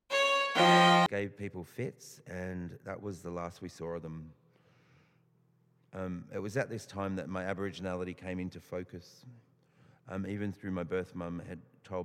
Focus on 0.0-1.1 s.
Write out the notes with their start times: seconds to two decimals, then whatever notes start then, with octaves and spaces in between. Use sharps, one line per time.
0.11 C#5
0.55 F3 D#5 G5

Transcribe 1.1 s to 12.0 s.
gave people fits, and that was the last we saw of them um, it was at this time that my Aboriginality came into focus. Um, even through my birth mum had told